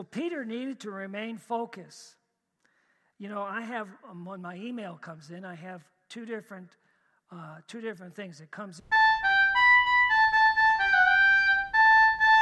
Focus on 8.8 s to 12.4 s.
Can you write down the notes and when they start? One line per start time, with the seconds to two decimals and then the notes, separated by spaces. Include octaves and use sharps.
8.92 A5
9.24 G5
9.55 B5
9.86 B5
10.10 A5
10.33 A5
10.57 A5
10.80 G5
10.94 F#5
11.07 G5
11.74 A5
12.21 A5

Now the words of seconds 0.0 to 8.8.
Peter needed to remain focused. You know, I have um, when my email comes in, I have two different uh, two different things. It comes